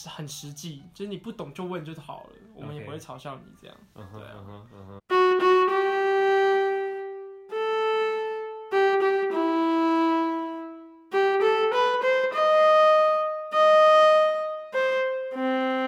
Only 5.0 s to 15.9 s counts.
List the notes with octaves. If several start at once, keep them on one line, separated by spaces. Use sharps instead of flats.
F#4
F#4
G4
A4
G4
G4
E4
G4
A4
B4
C5
D#5
D#5
C5
C4